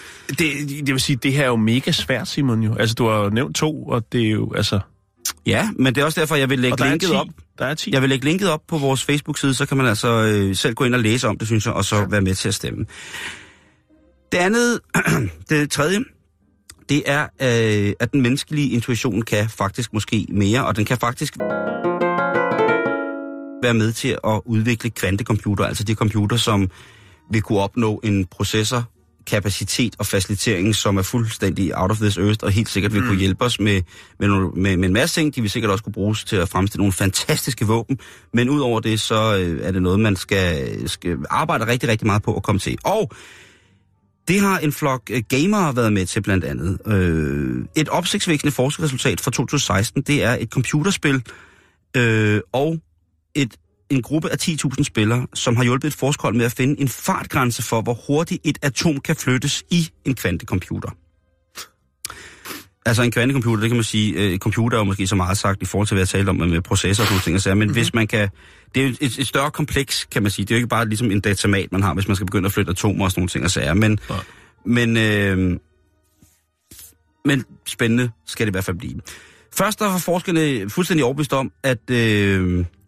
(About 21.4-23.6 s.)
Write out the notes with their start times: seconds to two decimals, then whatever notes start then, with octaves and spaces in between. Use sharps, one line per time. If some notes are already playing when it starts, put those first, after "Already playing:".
Already playing: G#2 F3 B4
21.50 C#4
21.67 A#3
21.84 F3
22.01 F3 C5
22.18 C#4
22.34 F3 B4
22.51 E4
22.58 A4
22.68 E4 A#4
22.85 C#4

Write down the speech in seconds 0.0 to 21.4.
Det, det vil sige, det her er jo mega svært, Simon jo. Altså, du har jo nævnt to, og det er jo, altså... Ja, men det er også derfor, jeg vil lægge linket 10. op. Der er 10. Jeg vil lægge linket op på vores Facebook-side, så kan man altså øh, selv gå ind og læse om det, synes jeg, og så være med til at stemme. Det andet, det tredje, det er, øh, at den menneskelige intuition kan faktisk måske mere, og den kan faktisk